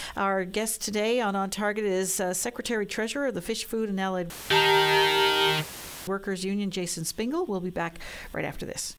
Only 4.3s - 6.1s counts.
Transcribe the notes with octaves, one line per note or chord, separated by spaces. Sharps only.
D#3 G4 A5 A#5